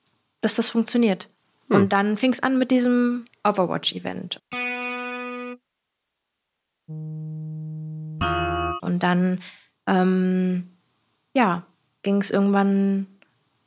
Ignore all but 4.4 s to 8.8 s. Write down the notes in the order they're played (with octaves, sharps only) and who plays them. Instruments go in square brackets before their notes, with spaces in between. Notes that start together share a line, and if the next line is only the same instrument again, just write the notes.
[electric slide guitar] B3
[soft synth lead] D#3
[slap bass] E2 [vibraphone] F4 F5 [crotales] C#6 D#6